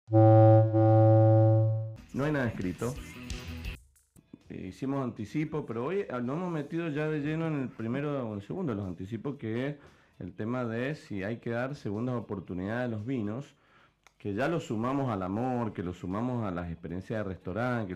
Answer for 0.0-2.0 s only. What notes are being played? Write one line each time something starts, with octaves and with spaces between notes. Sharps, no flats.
A2
A2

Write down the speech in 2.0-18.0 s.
No hay nada escrito. Hicimos anticipo, pero hoy ah, nos hemos metido ya de lleno en el primero o en el segundo de los anticipos, que es el tema de si hay que dar segundas oportunidades a los vinos, que ya lo sumamos al amor, que lo sumamos a las experiencias de restaurante, que